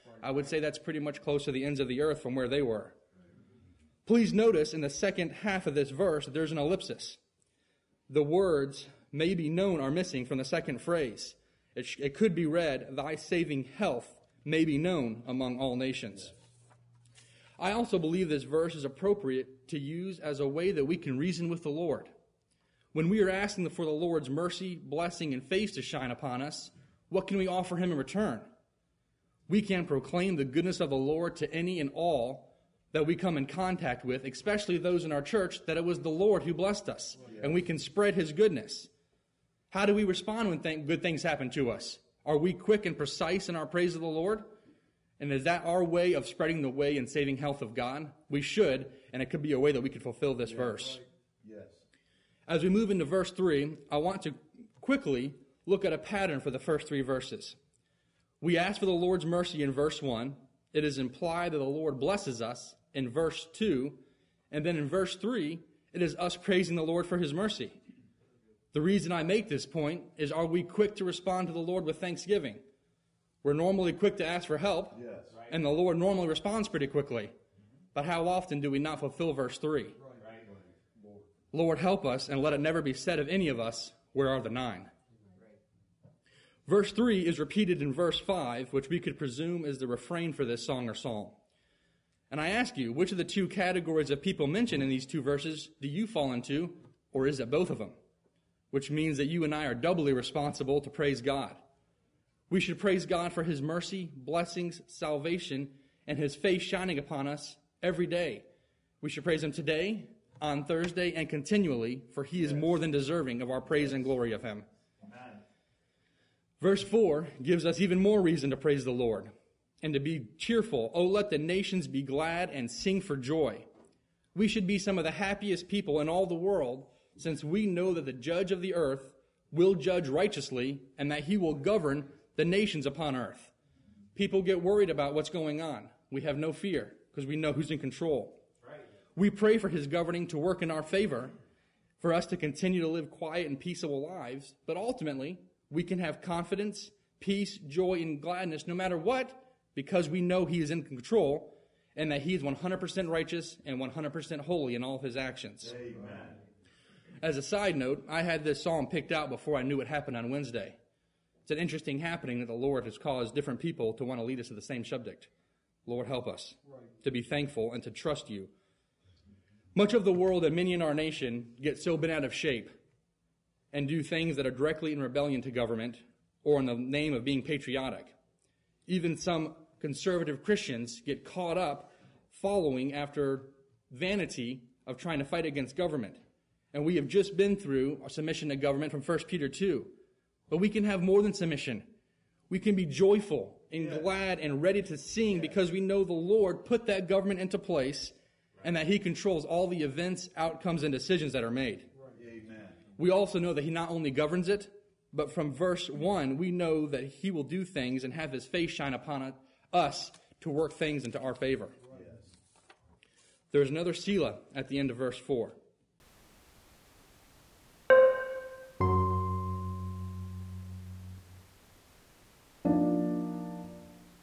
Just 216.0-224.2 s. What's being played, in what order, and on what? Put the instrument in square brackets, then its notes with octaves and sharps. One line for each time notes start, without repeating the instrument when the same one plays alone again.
[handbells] C5
[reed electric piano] F#2 F#3 C6
[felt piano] F3 A#3 D4 D#4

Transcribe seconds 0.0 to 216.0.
I would say that's pretty much close to the ends of the earth from where they were. Please notice in the second half of this verse that there's an ellipsis. The words may be known are missing from the second phrase. It, sh- it could be read, Thy saving health may be known among all nations. I also believe this verse is appropriate to use as a way that we can reason with the Lord. When we are asking for the Lord's mercy, blessing, and face to shine upon us, what can we offer Him in return? We can proclaim the goodness of the Lord to any and all that we come in contact with, especially those in our church, that it was the Lord who blessed us, oh, and we can spread His goodness. How do we respond when th- good things happen to us? Are we quick and precise in our praise of the Lord? And is that our way of spreading the way and saving health of God? We should, and it could be a way that we could fulfill this verse. Yes. As we move into verse 3, I want to quickly look at a pattern for the first three verses. We ask for the Lord's mercy in verse 1. It is implied that the Lord blesses us in verse 2. And then in verse 3, it is us praising the Lord for his mercy. The reason I make this point is are we quick to respond to the Lord with thanksgiving? We're normally quick to ask for help, Yes. Right. and the Lord normally responds pretty quickly. But how often do we not fulfill verse 3? Right. Lord, help us, and let it never be said of any of us, Where are the nine? Verse 3 is repeated in verse 5, which we could presume is the refrain for this song or psalm. And I ask you, which of the two categories of people mentioned in these two verses do you fall into, or is it both of them? Which means that you and I are doubly responsible to praise God. We should praise God for His mercy, blessings, salvation, and His face shining upon us every day. We should praise Him today, on Thursday, and continually, for He is more than deserving of our praise and glory of Him. Amen. Verse 4 gives us even more reason to praise the Lord and to be cheerful. Oh, let the nations be glad and sing for joy. We should be some of the happiest people in all the world since we know that the judge of the earth will judge righteously and that he will govern the nations upon earth. People get worried about what's going on. We have no fear because we know who's in control. Right. We pray for his governing to work in our favor, for us to continue to live quiet and peaceable lives, but ultimately, we can have confidence, peace, joy, and gladness no matter what, because we know he is in control and that he is 100% righteous and 100% holy in all of his actions. Amen. As a side note, I had this psalm picked out before I knew what happened on Wednesday. It's an interesting happening that the Lord has caused different people to want to lead us to the same subject. Lord, help us to be thankful and to trust you. Much of the world and many in our nation get so bent out of shape and do things that are directly in rebellion to government or in the name of being patriotic. Even some conservative Christians get caught up following after vanity of trying to fight against government. And we have just been through our submission to government from 1 Peter 2. But we can have more than submission. We can be joyful and glad and ready to sing because we know the Lord put that government into place and that He controls all the events, outcomes, and decisions that are made. Amen. We also know that He not only governs it, but from verse 1, we know that He will do things and have His face shine upon it- us to work things into our favor. Yes. There's another Selah at the end of verse 4.